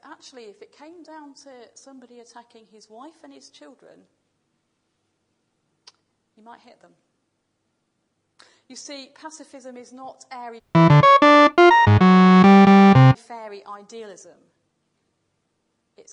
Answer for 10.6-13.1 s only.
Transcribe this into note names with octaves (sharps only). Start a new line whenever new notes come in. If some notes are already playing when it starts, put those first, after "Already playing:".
E3
D3
C#5
D4
F4
A#5
G#2
F#3
G3
G3
C3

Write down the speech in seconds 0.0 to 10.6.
that actually, if it came down to somebody attacking his wife and his children, he might hit them. You see, pacifism is not airy